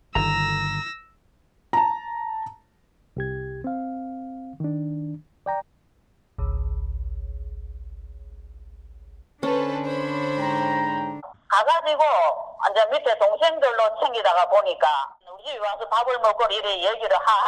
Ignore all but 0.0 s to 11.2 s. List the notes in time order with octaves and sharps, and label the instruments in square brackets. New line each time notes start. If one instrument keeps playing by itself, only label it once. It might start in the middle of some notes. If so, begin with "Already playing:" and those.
[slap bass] G1 D3 D#3 [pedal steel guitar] A#5 [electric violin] E6 A#6
[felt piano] A5 A#5
[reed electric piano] C2 G4 G#6
C4 F5
D#3 D4
D5 G5 A#5
[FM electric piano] G#1 C#2
[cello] D3 D4 [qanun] C#4 [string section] A4 B4 C5
[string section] C5 C#5 B5
[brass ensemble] G#2 G5 A#5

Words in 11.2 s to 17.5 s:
가가지고 이제 밑에 동생들로 챙기다가 보니까 우리 집에 와서 밥을 먹고 이래 얘기를 하,